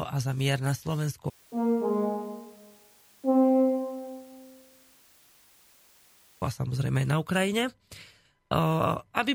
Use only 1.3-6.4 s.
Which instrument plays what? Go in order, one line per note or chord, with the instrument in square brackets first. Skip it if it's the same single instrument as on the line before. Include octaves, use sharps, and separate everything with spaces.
[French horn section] A#3
G#3
C4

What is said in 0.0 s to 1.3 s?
a za mier na Slovensku